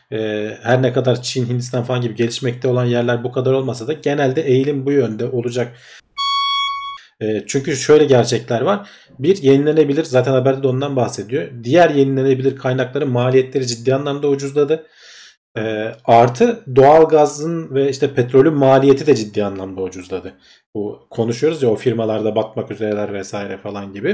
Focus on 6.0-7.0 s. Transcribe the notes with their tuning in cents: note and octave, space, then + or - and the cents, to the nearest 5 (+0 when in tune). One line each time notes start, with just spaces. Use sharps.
C#6 +10